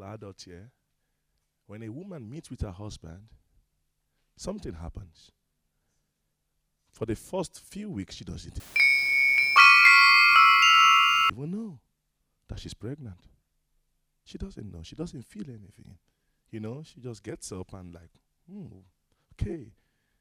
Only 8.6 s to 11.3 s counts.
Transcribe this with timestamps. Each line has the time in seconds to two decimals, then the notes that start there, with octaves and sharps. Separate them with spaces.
8.76 C#7 D7
9.38 D7
9.56 C#6 D6 F6 B6 D#7
9.85 B6 C7
10.36 E6
10.62 F7